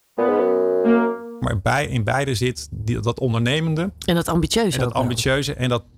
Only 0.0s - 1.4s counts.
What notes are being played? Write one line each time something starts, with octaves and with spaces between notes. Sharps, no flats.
A#2 B3
G#2
F#2
A#3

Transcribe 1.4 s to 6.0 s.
Maar bij, in beide zit die, dat ondernemende. En dat ambitieuze. En dat ambitieuze en dat